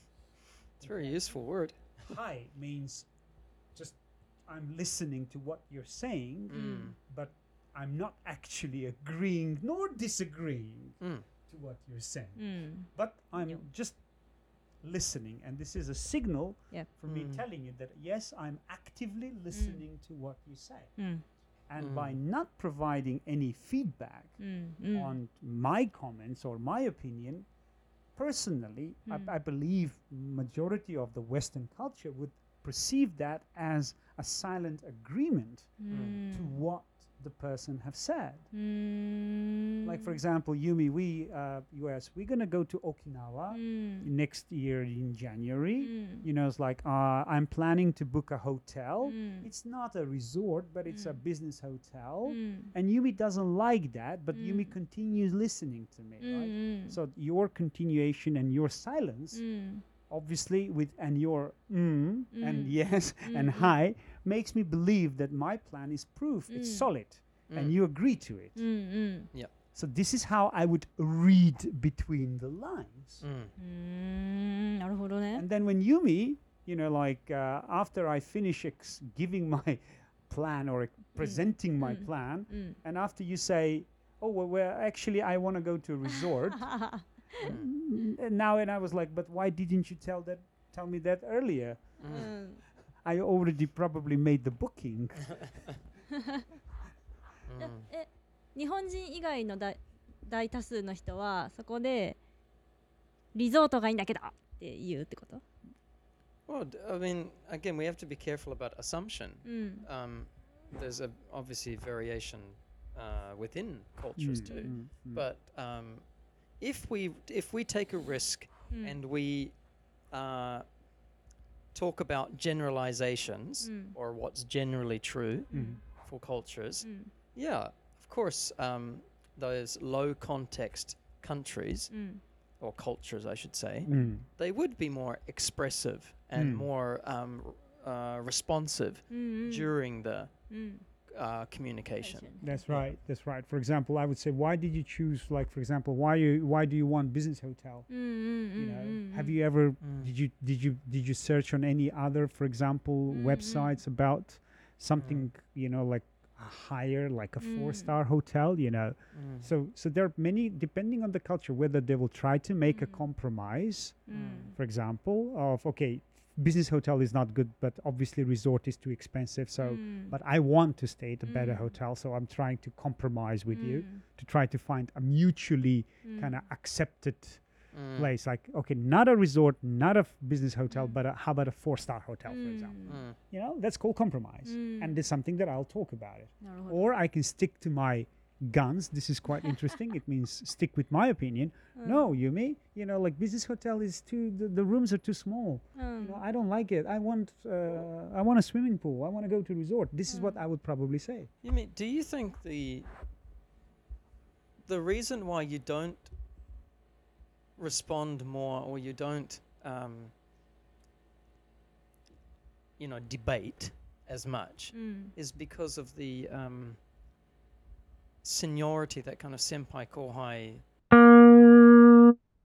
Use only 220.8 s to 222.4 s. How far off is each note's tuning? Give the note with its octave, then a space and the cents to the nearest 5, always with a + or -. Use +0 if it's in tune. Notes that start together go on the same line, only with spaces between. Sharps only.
A#3 +30